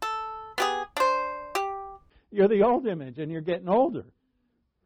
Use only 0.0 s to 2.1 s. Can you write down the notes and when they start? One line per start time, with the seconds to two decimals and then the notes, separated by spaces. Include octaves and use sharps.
0.02 A4
0.58 B3 G4 G#4
0.97 D4 C5
1.55 G4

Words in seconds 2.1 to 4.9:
you're the old image and you're getting older.